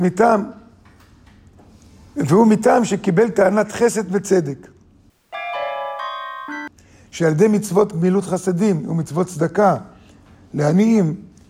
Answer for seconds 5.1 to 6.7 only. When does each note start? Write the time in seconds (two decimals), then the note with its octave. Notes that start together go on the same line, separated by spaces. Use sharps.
5.33 E5 F5 G5 D6 G#6
5.53 C#5 D5 E5 G#5 B5 D6
5.99 C6 C#6 D#6 G6 A#6
6.48 D4 F#6 G6 B6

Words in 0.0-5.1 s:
מטעם, והוא מטעם שקיבל טענת חסד וצדק,